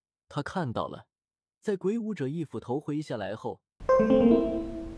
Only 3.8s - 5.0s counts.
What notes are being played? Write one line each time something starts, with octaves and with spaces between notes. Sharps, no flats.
C5
A3
C4
A#3
E4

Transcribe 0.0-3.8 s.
他看到了，在鬼舞者一斧头挥下来后，